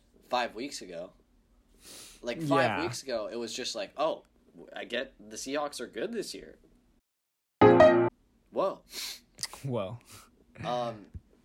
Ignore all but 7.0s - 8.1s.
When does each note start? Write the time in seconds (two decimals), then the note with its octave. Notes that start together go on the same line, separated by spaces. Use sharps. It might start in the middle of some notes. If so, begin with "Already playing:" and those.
7.61 A#2 F3 C4 G#4
7.80 D#5